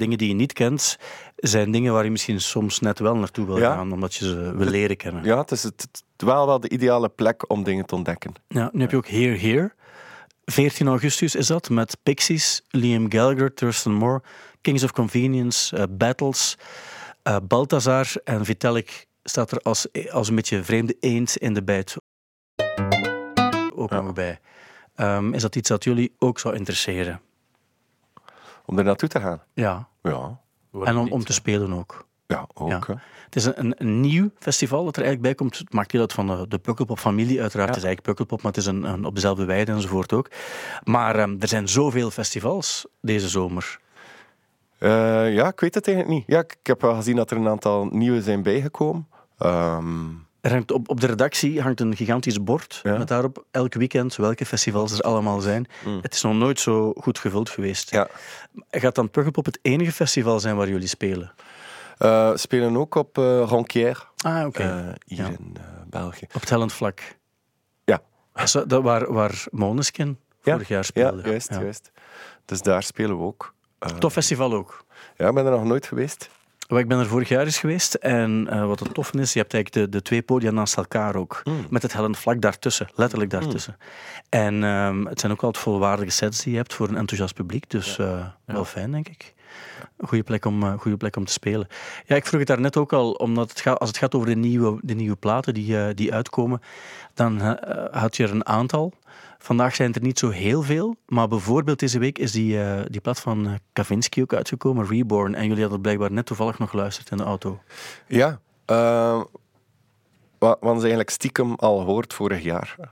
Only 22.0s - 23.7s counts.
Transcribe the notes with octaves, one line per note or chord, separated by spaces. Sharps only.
D#5
G2
F5
B4
B3
E4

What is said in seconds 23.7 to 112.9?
ook Ja. nog bij. Ehm, is dat iets dat jullie ook zou interesseren? Om er naartoe te gaan. Ja, Ja, en om, om te spelen ook. Ja ook. Ja. Het is een, een, nieuw festival dat er eigenlijk bij komt. Het maakt deel uit van de, de Pukkelpop-familie, uiteraard. Ja. Het is eigenlijk Pukkelpop, maar het is een, een, op dezelfde weide enzovoort ook. Maar ehm, er zijn zoveel festivals deze zomer. Eh, ja, ik weet het eigenlijk niet. Ja, ik, ik heb wel gezien dat er een aantal nieuwe zijn bijgekomen. Ehm, Er hangt op, op de redactie hangt een gigantisch bord Ja. met daarop elk weekend welke festivals er allemaal zijn. Mm. Het is nog nooit zo goed gevuld geweest. ja. Gaat dan Pukkelpop het enige festival zijn waar jullie spelen? Eh, spelen ook op uh, Ronquière, Ah, oké. eh, hier Ja. in België. Op het Hellend Vlak. Ja. Zo, dat waar, waar Måneskin Ja, vorig jaar Ja, speelde. juist, Ja. juist. Dus daar spelen we ook. Eh, Tof festival ook. Ja, ik ben er nog nooit geweest. Wel, ik ben er vorig jaar eens geweest en eh, wat het tof is, je hebt eigenlijk de, de twee podia naast elkaar ook. Met het hellend vlak daartussen, letterlijk daartussen. En ehm, het zijn ook altijd volwaardige sets die je hebt voor een enthousiast publiek, dus eh, wel fijn denk ik. Goede plek, om, eh, goede plek om te spelen. Ja, ik vroeg het daar net ook al, omdat het gaat, als het gaat over de nieuwe, de nieuwe platen die, eh, die uitkomen, dan eh, had je er een aantal. Vandaag zijn er niet zo heel veel, maar bijvoorbeeld deze week is die, eh, die plaat van Kavinsky ook uitgekomen, Reborn. En jullie hadden blijkbaar net toevallig nog geluisterd in de auto. Ja, eh, wat, wat ze eigenlijk stiekem al hoort vorig jaar.